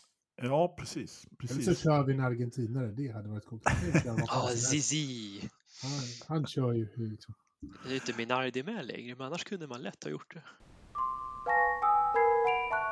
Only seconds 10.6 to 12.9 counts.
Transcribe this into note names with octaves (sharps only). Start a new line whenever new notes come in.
C6 D6
B4 F5 G#5 A5 C#6 A#6
G5 G#5 D#6 E6
A#4 B4 G#5 B5 G#6 C7
F#5 B5 D7 F7
E5 A5 C#6 F#6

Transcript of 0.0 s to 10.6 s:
Ja, precis. Eller så precis. kör vi en argentinare, det hade varit coolt. Det fan Ah. Zizi! han, han kör ju liksom. Nu är inte Minardi med längre men annars kunde man lätt ha gjort det.